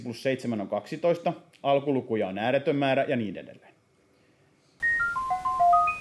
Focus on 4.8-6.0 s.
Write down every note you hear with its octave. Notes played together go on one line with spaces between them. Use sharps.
A#6
F6
C6
F#5
C6
F5
D#6
D#7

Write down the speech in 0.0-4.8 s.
plus 7 on 12, alkulukuja on ääretön määrä ja niin edelleen.